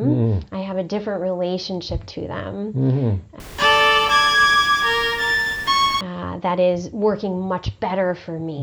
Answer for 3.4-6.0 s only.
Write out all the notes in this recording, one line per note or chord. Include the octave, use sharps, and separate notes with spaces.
A4 D5
D6 G#6
A#4
A6
C#6